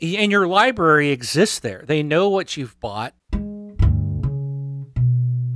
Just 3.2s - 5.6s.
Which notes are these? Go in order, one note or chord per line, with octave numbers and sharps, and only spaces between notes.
G#3
D2 G2
C#3
B2